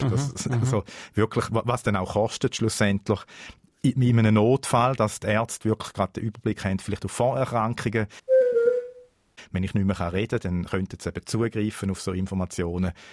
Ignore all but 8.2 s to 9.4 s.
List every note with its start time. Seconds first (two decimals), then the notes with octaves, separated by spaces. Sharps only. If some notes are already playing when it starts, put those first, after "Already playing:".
8.29 C5
8.42 B4
8.54 A#4
8.67 B4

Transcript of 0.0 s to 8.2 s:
Mhm, dass, also wirklich, was dann auch kostet schlussendlich in einem Notfall, dass die Ärzte wirklich gerade den Überblick haben, vielleicht auf Vorerkrankungen.